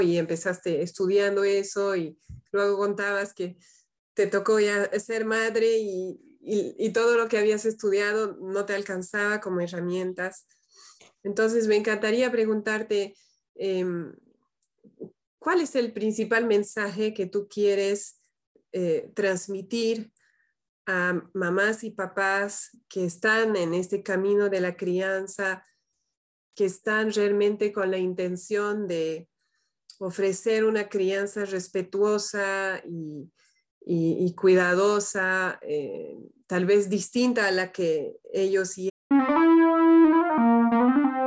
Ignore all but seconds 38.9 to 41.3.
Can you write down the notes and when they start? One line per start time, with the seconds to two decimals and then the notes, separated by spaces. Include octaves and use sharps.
39.11 C#4
39.19 C4
39.29 D4
39.36 E4
40.04 D#4
40.13 E4
40.21 F4
40.30 D#4
40.38 A#3
40.72 A#3
40.80 B3
40.88 C4
40.96 D4
41.04 C4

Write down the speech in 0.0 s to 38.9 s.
y empezaste estudiando eso y luego contabas que te tocó ya ser madre y, todo lo que habías estudiado no te alcanzaba como herramientas. Entonces, me encantaría preguntarte, em, ¿cuál es el principal mensaje que tú quieres eh, transmitir a mamás y papás que están en este camino de la crianza, que están realmente con la intención de ofrecer una crianza respetuosa y, cuidadosa, eh, tal vez distinta a la que ellos y